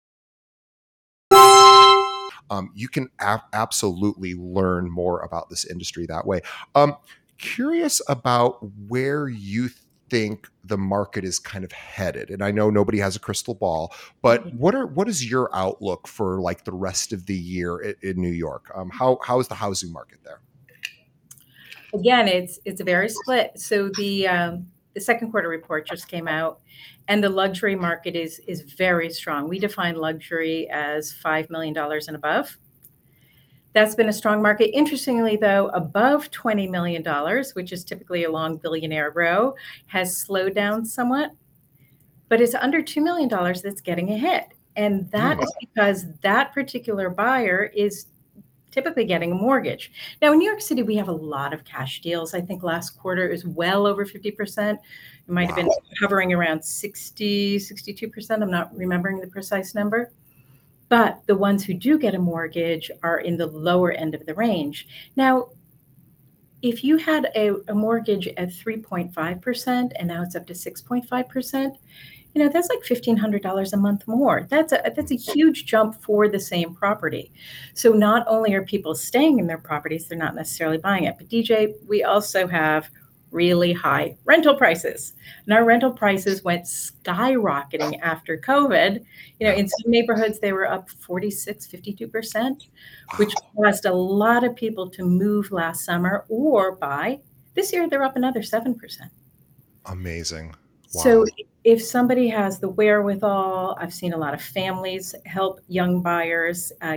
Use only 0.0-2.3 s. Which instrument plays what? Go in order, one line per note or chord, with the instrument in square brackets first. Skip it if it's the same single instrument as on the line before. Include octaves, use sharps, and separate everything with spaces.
[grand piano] G4 [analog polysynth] C6 E6